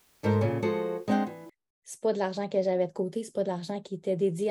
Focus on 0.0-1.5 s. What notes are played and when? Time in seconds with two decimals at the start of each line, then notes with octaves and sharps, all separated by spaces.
0.23 D2 G#2 A4 A#4 C5
0.41 A#2 C#3 C#4
0.62 F3 G#3 F#4 A4 C5
1.08 G#3 C4 D4 F#4 F#5 G5
1.27 E3